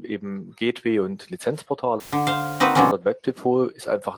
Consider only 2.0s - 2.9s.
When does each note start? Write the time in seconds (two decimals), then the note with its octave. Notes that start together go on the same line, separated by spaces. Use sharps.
2.12 D3
2.27 C5 F5
2.60 A#3 C4 D#4 F#4 B4
2.75 B2 D3 F3 G3 C4 C#4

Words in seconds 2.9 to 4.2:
und Webdepot ist einfach